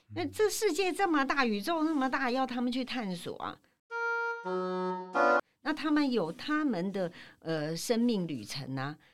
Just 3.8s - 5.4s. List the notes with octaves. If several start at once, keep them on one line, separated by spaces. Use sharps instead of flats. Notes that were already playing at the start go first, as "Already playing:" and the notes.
A#4
F#3
B3 C#4 D4 F4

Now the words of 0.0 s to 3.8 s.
那、嗯、这世界这么大，宇宙那么大，要他们去探索啊，